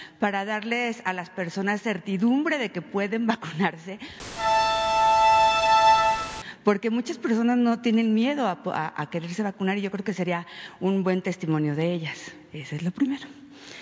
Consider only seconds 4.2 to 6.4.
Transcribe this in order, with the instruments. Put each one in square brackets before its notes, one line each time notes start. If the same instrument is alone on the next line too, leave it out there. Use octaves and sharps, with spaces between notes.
[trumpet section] E5 A5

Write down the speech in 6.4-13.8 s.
Porque muchas personas no tienen miedo a, a quererse vacunar y yo creo que sería un buen testimonio de ellas. Ese es lo primero.